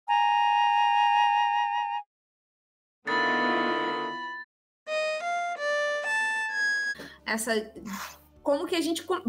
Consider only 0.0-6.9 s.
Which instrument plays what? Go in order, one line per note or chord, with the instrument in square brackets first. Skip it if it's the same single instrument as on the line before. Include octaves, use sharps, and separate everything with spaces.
[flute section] G#5 A#5
[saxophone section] D3 D#3 [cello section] B3 E4 F4 [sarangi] B5 [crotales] A6
[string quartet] D#5
F5
D5
A5
G#6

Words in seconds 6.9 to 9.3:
essa como que a gente.